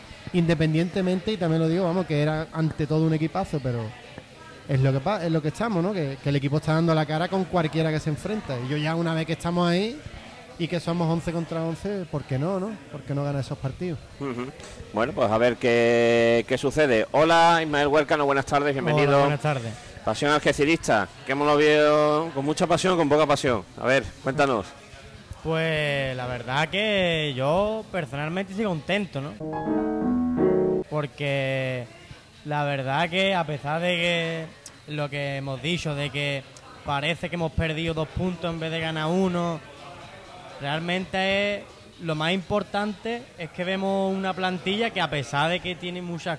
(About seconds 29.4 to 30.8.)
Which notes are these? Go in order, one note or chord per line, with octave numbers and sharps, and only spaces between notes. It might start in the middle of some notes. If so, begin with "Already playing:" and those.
Already playing: D#3
G#5
A3 D#4
F#5
E2
D#3 F#3 A3